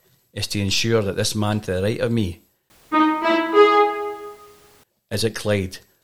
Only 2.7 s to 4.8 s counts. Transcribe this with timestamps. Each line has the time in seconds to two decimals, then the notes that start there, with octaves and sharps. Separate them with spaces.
2.92 D#4
3.24 E4
3.55 G#4